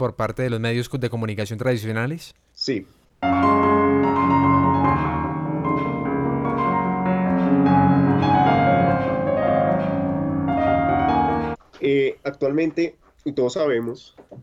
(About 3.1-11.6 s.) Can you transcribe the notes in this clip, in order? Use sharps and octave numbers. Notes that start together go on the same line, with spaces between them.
F#2 F5
C#6
G#3 C6
G#3 C6
C#3
F#2 A#5
C6
F#1
A#5
F#1 C6
C6
F#1 A#5
G#5
D#2 C6
D#2 C#6
D#2
F1
C#2 C6
A#3
C#2
A#3
A#3 C#6
C6
F#3
A#5
F#3
F#3
F2
C#3
F#1 G#5
F#1
G#2
G#1 G#5
F#5
A#3 F5
F3 C#5
G#1 C5
G#1
G#1 C#5
D#5
F5
G#1 D#5
F#3 C#5
F#2
D#3
F#2
D#2 F5
D#5
D#2 F5
D#2 F#5
F#5
A#3 G#5
A#3